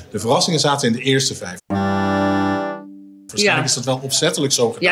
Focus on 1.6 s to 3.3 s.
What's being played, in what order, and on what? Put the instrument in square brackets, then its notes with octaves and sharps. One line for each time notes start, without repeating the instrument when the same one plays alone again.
[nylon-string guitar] G2 [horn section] E3 G3 D4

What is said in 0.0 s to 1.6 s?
De verrassingen zaten in de eerste vijf.